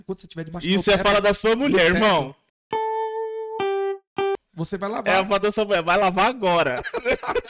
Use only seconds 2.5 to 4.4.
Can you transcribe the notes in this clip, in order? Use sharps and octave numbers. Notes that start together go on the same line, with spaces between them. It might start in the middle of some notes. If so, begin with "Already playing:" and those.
A4
G4
G4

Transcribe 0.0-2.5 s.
Enquanto você estiver debaixo Isso do é fala da sua mulher, irmão.